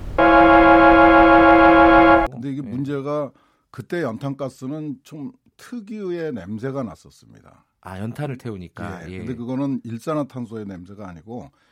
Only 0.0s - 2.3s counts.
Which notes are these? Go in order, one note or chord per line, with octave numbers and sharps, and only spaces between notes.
E4 C5 C#5 F5 G#5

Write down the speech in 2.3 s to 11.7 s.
예. 근데 이게 예. 문제가 그때 연탄가스는 좀 특유의 냄새가 났었습니다. 아 연탄을 태우니까. 예. 예. 근데 그거는 일산화탄소의 냄새가 아니고